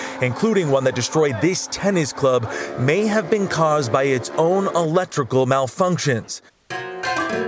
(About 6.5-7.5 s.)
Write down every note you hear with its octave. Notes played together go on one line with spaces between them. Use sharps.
F3 F#3 A#3
F4 C5 F#5 G6 B6
C4 E4 D6 G#6
D3 E3 F#3 A3 A#3